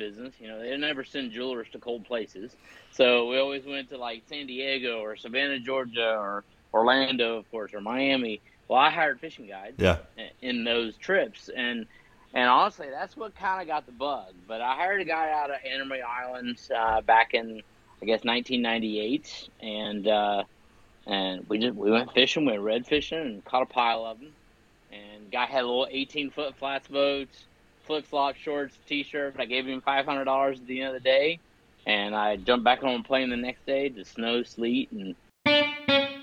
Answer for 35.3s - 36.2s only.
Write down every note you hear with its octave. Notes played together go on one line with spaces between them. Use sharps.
D4
C#4